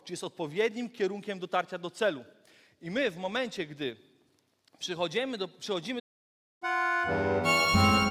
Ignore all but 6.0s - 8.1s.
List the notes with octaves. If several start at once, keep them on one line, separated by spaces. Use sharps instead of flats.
F4 F#5
E2 G2
E3 C#6 F6
F#2 A2 G#3 C4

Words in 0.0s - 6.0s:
czy jest odpowiednim kierunkiem dotarcia do celu. I my w momencie, gdy przychodzimy do, przychodzimy